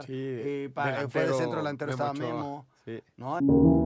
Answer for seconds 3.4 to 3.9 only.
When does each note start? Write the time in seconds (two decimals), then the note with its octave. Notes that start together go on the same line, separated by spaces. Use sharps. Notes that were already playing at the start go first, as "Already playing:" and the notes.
Already playing: C#3
3.48 D#2
3.63 E3